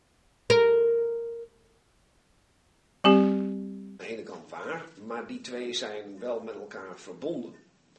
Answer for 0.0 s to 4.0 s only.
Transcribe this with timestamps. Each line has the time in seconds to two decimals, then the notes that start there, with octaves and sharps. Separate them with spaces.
0.50 A#4
3.04 G3 C4 G4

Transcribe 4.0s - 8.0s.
de ene kant waar, maar die twee zijn wel met elkaar verbonden.